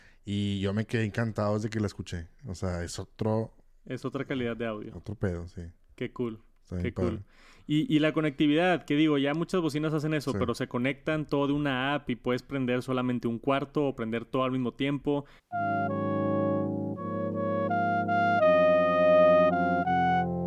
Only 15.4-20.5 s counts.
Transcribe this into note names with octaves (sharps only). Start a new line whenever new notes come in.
G#2 D#3 F#3 C#4 F5
C#5
G#2 F3 A#3 C#5
C#5
F5
F5
F#2 F3 C4 D#5
F5
F2 C3 F3 C4 F#5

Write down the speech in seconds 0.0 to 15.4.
Y yo me quedé encantado de que la escuché. O sea, es otro... Es otra calidad de audio. Otro pedo, sí. Qué cool. Qué cool. Y, la conectividad, que digo, ya muchas bocinas hacen eso, pero se conectan todo de una app y puedes prender solamente un cuarto o prender todo al mismo tiempo,